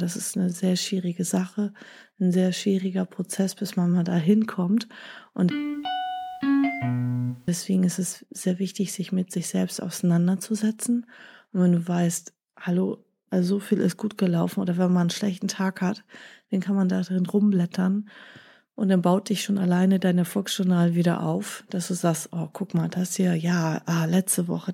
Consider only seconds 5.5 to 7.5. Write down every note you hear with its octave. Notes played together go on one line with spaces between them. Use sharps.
D4
F#5
C#4
F5
B2